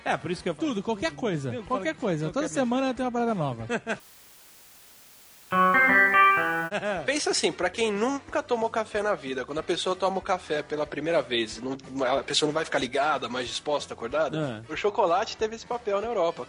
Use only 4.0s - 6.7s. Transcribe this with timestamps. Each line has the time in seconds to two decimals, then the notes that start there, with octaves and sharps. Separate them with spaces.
5.52 F#3
5.74 C4
5.89 G3
6.14 G4
6.37 E3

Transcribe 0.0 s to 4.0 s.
É, por isso que eu falo. Tudo, qualquer coisa. Eu Qualquer que- coisa. Toda semana tem uma parada nova.